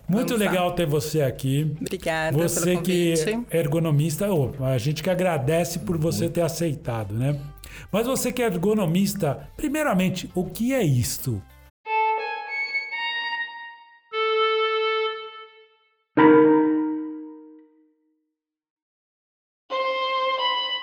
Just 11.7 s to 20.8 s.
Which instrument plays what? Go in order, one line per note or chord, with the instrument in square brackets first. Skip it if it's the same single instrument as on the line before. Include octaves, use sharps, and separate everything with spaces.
[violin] A4
G#5
C#7
A#5
[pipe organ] A4
[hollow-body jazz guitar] D#4 A#4 A#5 B5
[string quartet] C5
B5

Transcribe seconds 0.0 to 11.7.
muito Vamos lá. legal ter você aqui. Obrigada Você pelo que convite. é ergonomista, ô, a gente que agradece por você ter aceitado, né? Mas você que é ergonomista, primeiramente, o que é isto?